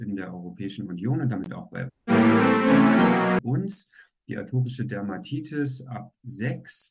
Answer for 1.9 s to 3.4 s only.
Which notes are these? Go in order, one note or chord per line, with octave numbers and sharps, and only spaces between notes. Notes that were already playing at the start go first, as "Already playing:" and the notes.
A2 E3 G3 A#3
E3 A3 C4
C3 E3 A3 C#4 G#5
B2 F#3 A#3 G5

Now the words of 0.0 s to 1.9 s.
in der Europäischen Union und damit auch bei